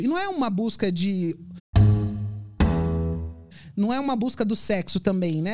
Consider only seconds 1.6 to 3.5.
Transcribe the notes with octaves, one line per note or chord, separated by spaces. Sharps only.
G#2
E2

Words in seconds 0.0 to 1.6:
E não é uma busca de.